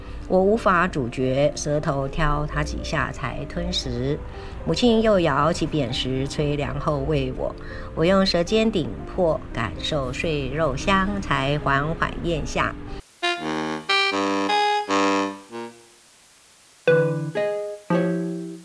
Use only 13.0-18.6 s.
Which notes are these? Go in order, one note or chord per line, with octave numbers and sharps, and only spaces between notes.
F4
D#2
G4
G2
G#4
G2
A#2
D3 E3 B4
G#4 D#5
F3 E4 G4 C#5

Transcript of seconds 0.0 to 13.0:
我无法咀嚼，舌头挑它几下才吞食。母亲又舀起扁食，吹凉后喂我。我用舌尖顶破，感受碎肉香，才缓缓咽下。